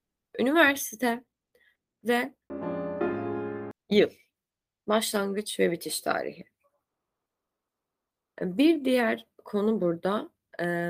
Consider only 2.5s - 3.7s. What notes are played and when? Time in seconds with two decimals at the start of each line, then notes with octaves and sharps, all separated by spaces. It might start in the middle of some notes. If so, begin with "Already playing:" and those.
Already playing: F2 F3 G#3 C#4 D4 F4
2.61 F2 F3 G#3 D4
3.01 A2 G#3 C#4 F4 G#4